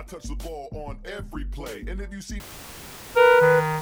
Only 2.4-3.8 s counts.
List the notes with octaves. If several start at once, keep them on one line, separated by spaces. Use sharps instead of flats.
A#4 B4
D#3